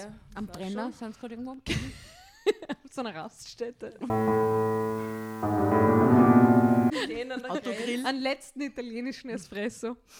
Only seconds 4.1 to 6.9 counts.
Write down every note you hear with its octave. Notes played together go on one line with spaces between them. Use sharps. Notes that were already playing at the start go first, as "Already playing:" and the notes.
Already playing: A2
A2
G#2
G2
A2
A#2
C3
B2
A#2
B2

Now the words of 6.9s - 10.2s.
Stehen an der Grenze. Autogrill, Einen letzten italienischen Espresso.